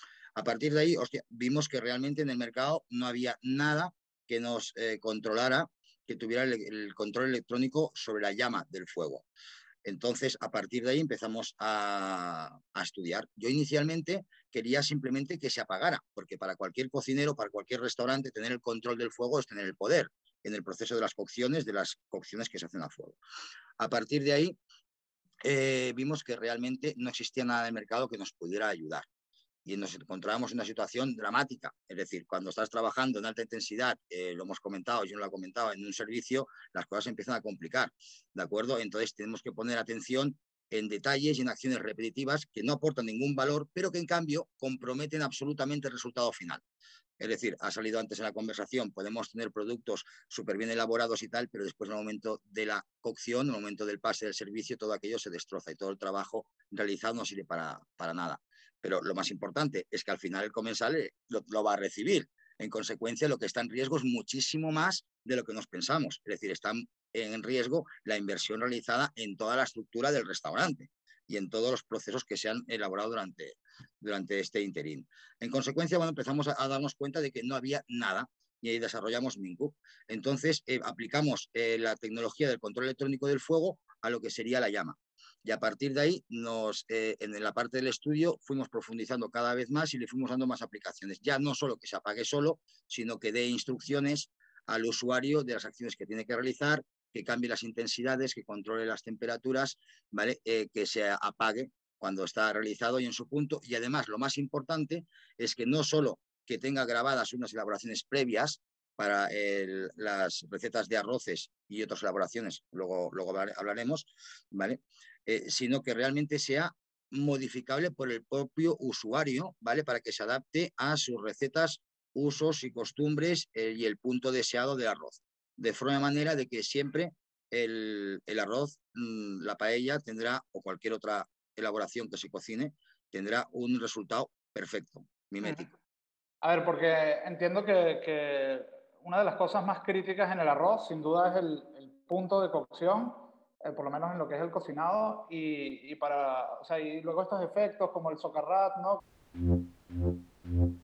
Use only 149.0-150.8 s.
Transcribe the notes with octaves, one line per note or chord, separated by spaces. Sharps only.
F2
F2
F2